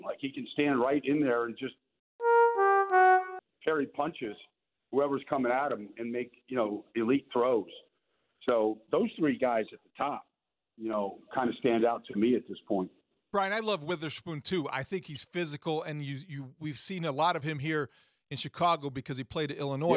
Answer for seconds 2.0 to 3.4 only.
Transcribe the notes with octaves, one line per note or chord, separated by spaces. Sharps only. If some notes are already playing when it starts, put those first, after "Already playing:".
A#4
G4
F#4